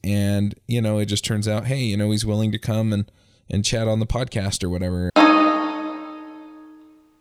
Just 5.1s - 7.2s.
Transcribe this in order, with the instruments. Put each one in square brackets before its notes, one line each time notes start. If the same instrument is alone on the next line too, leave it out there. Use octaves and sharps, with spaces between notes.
[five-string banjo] D#4 A4 C5 C#5 D#5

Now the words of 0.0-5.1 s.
And, you know, it just turns out, hey, you know, he's willing to come and, and chat on the podcast or whatever.